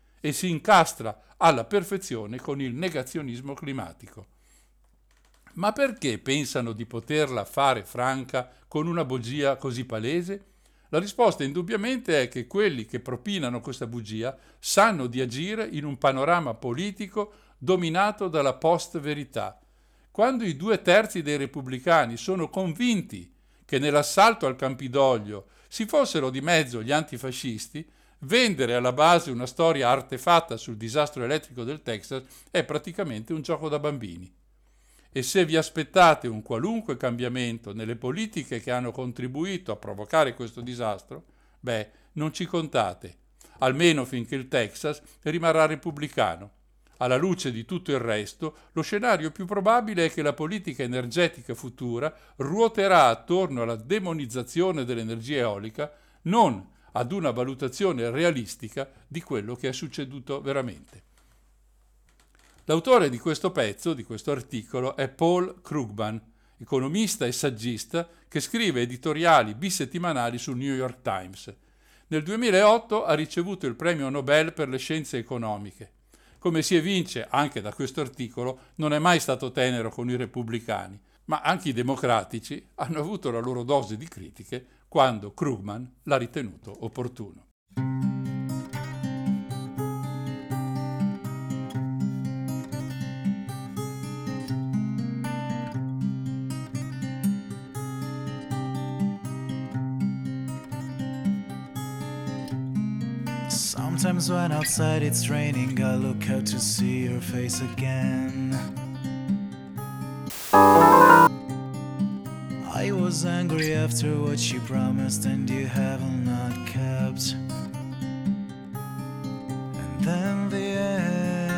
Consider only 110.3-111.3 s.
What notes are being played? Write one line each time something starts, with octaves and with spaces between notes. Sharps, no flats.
G2 G#4
E3
A4
E3 C5
B4
A#4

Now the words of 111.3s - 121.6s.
I was angry after what you promised and you have not kept. And then the